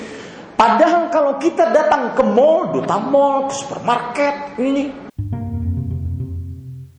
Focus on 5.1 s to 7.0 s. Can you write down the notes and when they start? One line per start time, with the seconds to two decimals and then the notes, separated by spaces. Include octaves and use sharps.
5.18 G2
5.32 C3 A#3
5.47 F2
5.62 F2
5.77 C3
5.90 C3
6.05 F2
6.20 C3